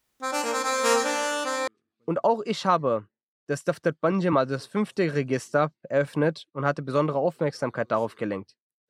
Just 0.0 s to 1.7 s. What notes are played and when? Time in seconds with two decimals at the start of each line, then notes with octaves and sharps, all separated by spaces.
0.22 C4
0.32 D4
0.43 A#3
0.53 C4
0.64 C4
0.84 A#3
0.94 C4
1.04 D4
1.45 C4